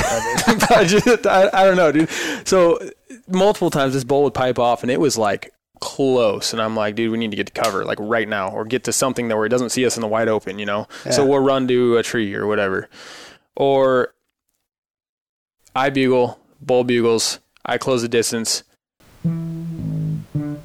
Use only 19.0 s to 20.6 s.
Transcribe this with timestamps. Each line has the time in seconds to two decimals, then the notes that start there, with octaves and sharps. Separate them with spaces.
19.24 E3
19.79 G#1
20.35 D3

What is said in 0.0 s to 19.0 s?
I, just, I, I don't know, dude. So multiple times this bull would pipe off, and it was like close, and I'm like, dude, we need to get to cover like right now, or get to something that where it doesn't see us in the wide open, you know. So we'll run to a tree or whatever, or I bugle, bull bugles, I close the distance.